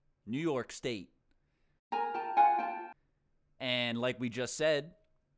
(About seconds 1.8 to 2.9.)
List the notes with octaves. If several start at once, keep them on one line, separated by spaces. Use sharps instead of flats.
A#4 G#5 A#5
F4 G5 A5
F4 F#5 G#5
F4 G5 A5